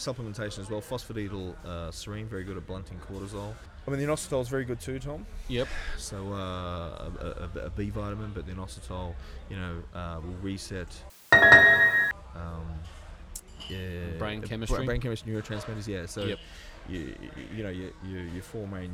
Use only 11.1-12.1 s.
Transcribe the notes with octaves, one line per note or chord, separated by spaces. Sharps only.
A#6
G#6
A#6